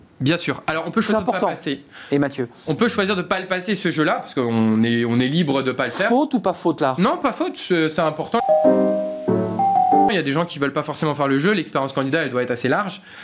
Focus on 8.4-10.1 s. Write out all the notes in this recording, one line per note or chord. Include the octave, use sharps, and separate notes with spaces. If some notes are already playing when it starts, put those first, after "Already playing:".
Already playing: F#5 G5
D#5
G3 C4 D#4 D#5
A2 F#3 A3
G5
F#5
G3 D4 A4 G5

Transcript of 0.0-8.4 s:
Bien sûr. Alors on peut choisir de pas passer. Et Mathieu On peut choisir de pas le passer ce jeu-là parce qu'on est on est libre de pas le faire. Faute ou pas faute là? Non, pas faute. C'est important.